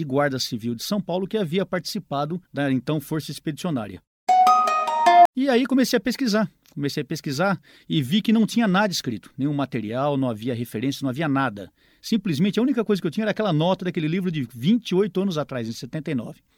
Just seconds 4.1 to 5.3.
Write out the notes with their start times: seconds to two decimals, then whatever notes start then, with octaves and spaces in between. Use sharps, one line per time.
4.29 F#5
4.47 D#6
4.67 D#5
4.87 A#5
5.06 F4